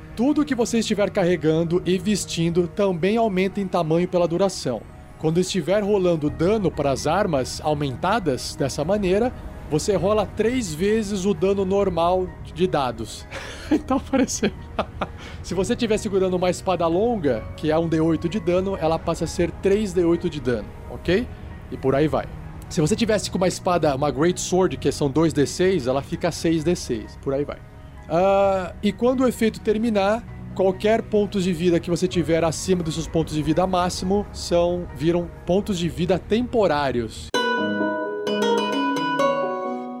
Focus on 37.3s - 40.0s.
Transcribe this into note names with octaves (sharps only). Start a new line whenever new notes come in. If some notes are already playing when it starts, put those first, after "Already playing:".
A#3 B4
G#2
D#4
G#4
G#3 B4
A#4
D#4
B4
C#4 B4
D#3 B4
B3 C#5
F#4
B3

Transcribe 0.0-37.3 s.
Tudo que você estiver carregando e vestindo também aumenta em tamanho pela duração. Quando estiver rolando dano para as armas aumentadas dessa maneira, você rola três vezes o dano normal de dados. então apareceu. Se você estiver segurando uma espada longa, que é um D8 de dano, ela passa a ser 3D8 de dano, ok? E por aí vai. Se você tivesse com uma espada, uma Great Sword, que são 2D6, ela fica 6D6, por aí vai. Ah, e quando o efeito terminar, qualquer pontos de vida que você tiver acima dos seus pontos de vida máximo são viram pontos de vida temporários.